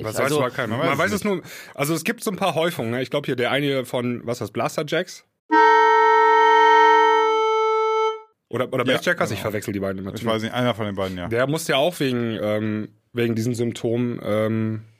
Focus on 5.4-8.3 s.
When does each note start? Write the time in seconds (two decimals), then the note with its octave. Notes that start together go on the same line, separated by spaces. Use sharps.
5.52 D#4 A4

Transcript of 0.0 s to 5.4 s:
Das also, weiß aber keiner. man Man, weiß weiß es nur, also es gibt so ein paar Häufungen. Ne? Ich glaube hier der eine von, was ist das, Blaster Jacks?